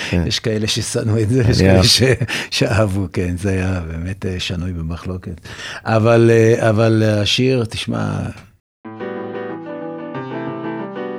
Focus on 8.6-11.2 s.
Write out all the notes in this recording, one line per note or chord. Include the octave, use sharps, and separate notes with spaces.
A2
G3 B3 F#4
A2
G3 B3 F#4
E3
B3 D4
E3
B3 D4
C3
E3 A3 E4
C3
E3 A3 E4
G3
B3 D4 F#4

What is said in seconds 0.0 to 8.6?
יש כאלה ששנאו את זה, יש. כאלה שאהבו, כן, זה היה באמת אה, שנוי במחלוקת. אבל, אה, אבל השיר, תשמע,